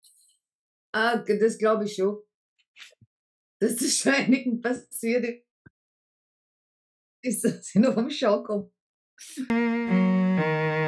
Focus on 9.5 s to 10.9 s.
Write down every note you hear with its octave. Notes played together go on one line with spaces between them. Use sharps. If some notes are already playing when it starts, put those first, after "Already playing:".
Already playing: A#3
F#3
D#3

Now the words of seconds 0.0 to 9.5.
Ah, das glaube ich schon. Dass das schon einigen passiert ist, dass sie noch vom Schau kommen.